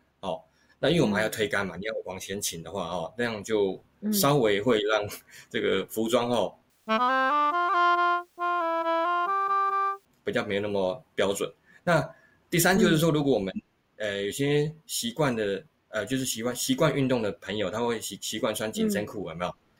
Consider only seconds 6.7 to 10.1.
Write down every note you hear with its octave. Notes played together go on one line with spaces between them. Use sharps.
A3
B3
C4
D4
F4
G4
F4
F4
F4
E4
E4
F4
G4
G4
G4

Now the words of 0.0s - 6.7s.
哦，那因为我们还要推杆嘛，你要往前倾的话，哦，那样就稍微会让这个服装哦